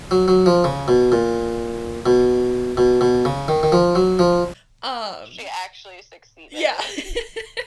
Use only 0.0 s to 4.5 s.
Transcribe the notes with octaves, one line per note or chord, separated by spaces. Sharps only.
F#3
F#3
F3
C#3
B2
A#2
B2
B2
B2
C#3
D#3
D#3
F3
F#3
F3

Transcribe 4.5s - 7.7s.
Um, she actually succeeded. yeah,